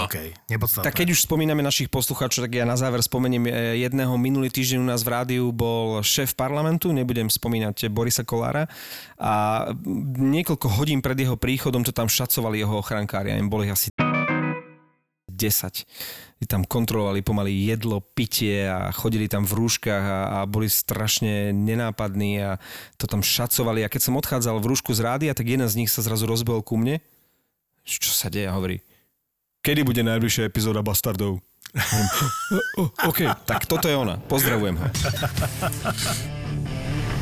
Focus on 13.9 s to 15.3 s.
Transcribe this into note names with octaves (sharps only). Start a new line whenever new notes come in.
D#3 F#3 B3 D#4 D#5
D5
D#3 F#3 B3 D#4 C5
B4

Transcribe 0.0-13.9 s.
OK. Nepodstatné. Tak keď už spomíname našich poslucháčov, tak ja na záver spomeniem e, jedného minulý týždeň u nás v rádiu bol šéf parlamentu, nebudem spomínať Borisa Kolára a niekoľko hodín pred jeho príchodom to tam šacovali jeho ochrankári, a im bolo ich asi